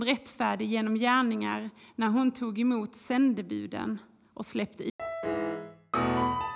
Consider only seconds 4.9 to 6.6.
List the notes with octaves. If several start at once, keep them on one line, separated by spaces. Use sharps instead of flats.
E5
G#2 E3 G#3
E2 B2 A3 D#6
B5
B5
A5